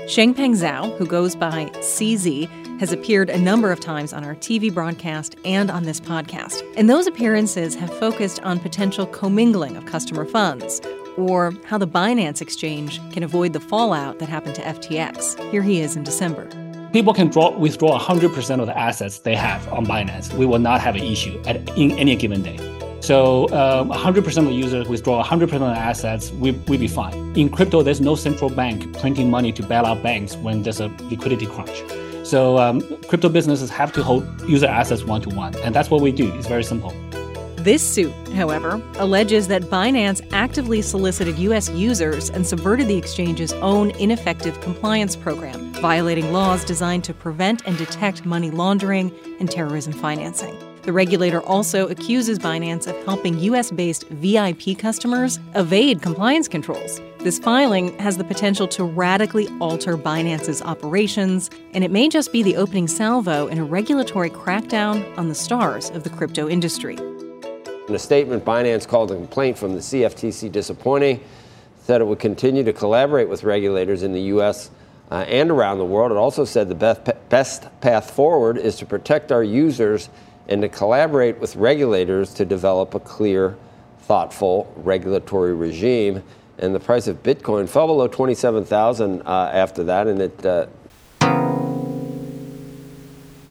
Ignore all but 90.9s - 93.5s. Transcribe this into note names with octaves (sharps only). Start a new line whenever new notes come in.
C#3 E3 B3 C4 A#4 C#5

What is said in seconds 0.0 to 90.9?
Changpeng Zhao, who goes by CZ, has appeared a number of times on our TV broadcast and on this podcast. And those appearances have focused on potential commingling of customer funds or how the Binance exchange can avoid the fallout that happened to FTX. Here he is in December people can draw, withdraw 100% of the assets they have on Binance. We will not have an issue at in any given day. So uh, 100% of the users withdraw 100% of the assets, we, we be fine. In crypto, there's no central bank printing money to bail out banks when there's a liquidity crunch. So um, crypto businesses have to hold user assets one to one, and that's what we do. It's very simple. This suit, however, alleges that Binance actively solicited U.S. users and subverted the exchange's own ineffective compliance program, violating laws designed to prevent and detect money laundering and terrorism financing. The regulator also accuses Binance of helping U.S. based VIP customers evade compliance controls. This filing has the potential to radically alter Binance's operations, and it may just be the opening salvo in a regulatory crackdown on the stars of the crypto industry. In a statement, Binance called the complaint from the CFTC disappointing, said it would continue to collaborate with regulators in the U.S. Uh, and around the world. It also said the best path forward is to protect our users and to collaborate with regulators to develop a clear, thoughtful regulatory regime. And the price of Bitcoin fell below 27,000 uh, after that, and it uh,